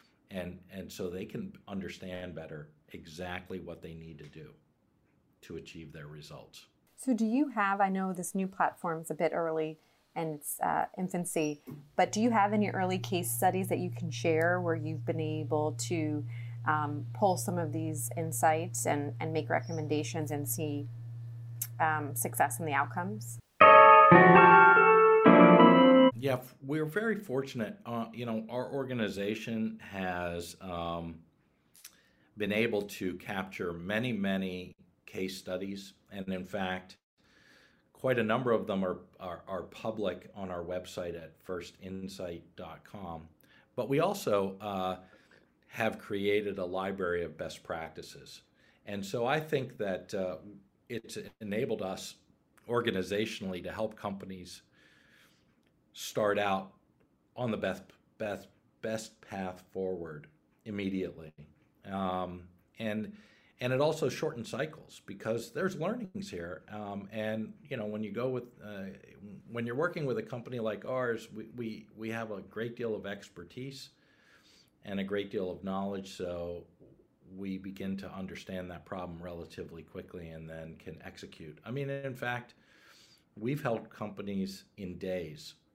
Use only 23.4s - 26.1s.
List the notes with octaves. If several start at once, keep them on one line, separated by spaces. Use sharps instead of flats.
A4 C#5 D#5
F3 F#4
G4 A5 C#6 F6
A4
F3 F#3 A#3 D4 E4
C4 B5 E6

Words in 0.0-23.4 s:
and and so they can understand better exactly what they need to do to achieve their results. So do you have I know this new platform is a bit early and it's uh, infancy, but do you have any early case studies that you can share where you've been able to um, pull some of these insights and, and make recommendations and see um, success in the outcomes?